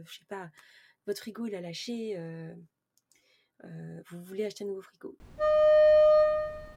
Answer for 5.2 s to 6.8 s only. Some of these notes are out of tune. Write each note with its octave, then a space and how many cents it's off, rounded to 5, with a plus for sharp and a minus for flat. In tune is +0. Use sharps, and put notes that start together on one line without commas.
D#5 -30